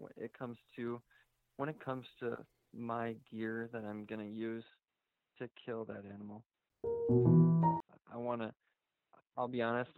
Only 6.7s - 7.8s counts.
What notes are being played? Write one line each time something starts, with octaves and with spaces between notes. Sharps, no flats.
A#4
B2
E3
A#5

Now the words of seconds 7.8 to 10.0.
I want to. I'll be honest.